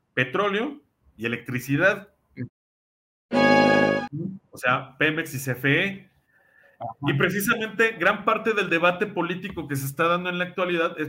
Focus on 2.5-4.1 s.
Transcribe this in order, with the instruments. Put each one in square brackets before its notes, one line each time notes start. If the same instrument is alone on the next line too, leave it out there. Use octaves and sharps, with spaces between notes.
[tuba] G#1 [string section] B3 G#5 [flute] C#5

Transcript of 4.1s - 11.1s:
O sea, Pemex y CFE. Y precisamente gran parte del debate político que se está dando en la actualidad es